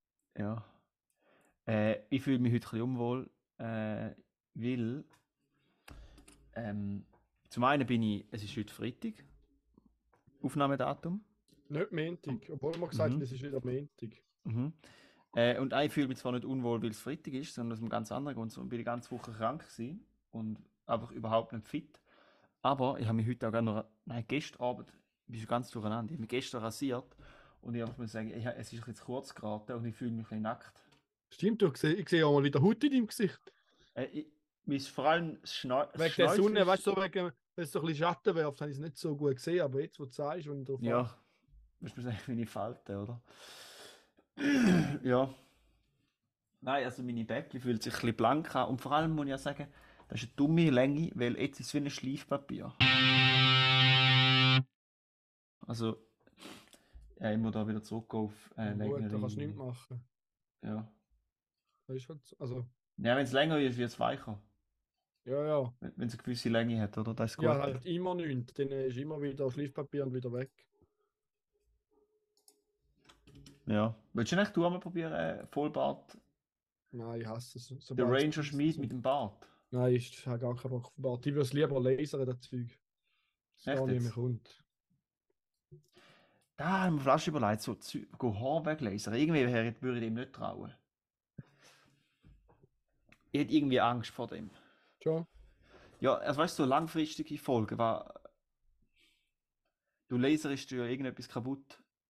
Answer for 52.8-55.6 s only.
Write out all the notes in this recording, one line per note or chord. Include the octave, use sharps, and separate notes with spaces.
C3 C4